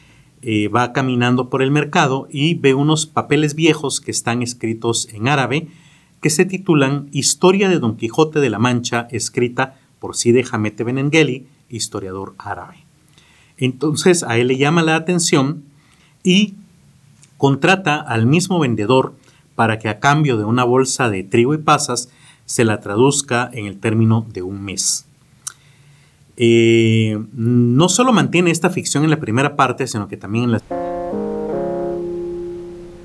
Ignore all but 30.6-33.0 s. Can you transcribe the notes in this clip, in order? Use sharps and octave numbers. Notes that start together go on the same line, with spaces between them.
F3 C#4
D#3 G#3
D#3
C#3 F3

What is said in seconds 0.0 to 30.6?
eh, va caminando por el mercado y ve unos papeles viejos que están escritos en árabe que se titulan Historia de Don Quijote de la Mancha, escrita por Side Hamete Benengeli, historiador árabe. Entonces a él le llama la atención y contrata al mismo vendedor para que a cambio de una bolsa de trigo y pasas se la traduzca en el término de un mes. Eh, no solo mantiene esta ficción en la primera parte, sino que también en la